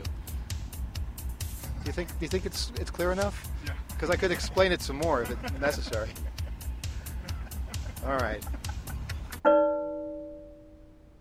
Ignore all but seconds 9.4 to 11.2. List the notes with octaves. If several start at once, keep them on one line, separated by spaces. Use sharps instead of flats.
D#4 B4 D5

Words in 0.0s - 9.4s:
Do you think? Do you think it's it's clear enough? Yeah. Because I could explain it some more if it's necessary. All right.